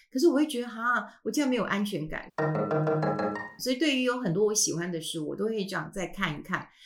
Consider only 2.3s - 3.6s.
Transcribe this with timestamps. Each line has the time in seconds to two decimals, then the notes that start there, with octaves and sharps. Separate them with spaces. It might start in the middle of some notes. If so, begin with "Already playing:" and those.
2.38 D#3 A#5
2.55 G#2
2.71 D#3
2.87 D#3
3.03 G#2 G#5
3.19 G#2 G#5
3.36 A#5